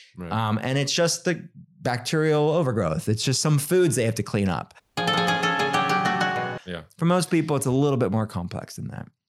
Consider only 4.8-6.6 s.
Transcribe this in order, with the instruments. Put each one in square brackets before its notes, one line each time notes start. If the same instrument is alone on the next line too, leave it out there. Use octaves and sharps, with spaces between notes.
[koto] F3 G#4
A4
F3 G#4
C#4 G#4
C#4 A4
C#3 G#4
F#3 G4
F#3 G4
A3 F#4
G#3 F#4
B2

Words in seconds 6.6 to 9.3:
Yeah. For most people, it's a little bit more complex than that.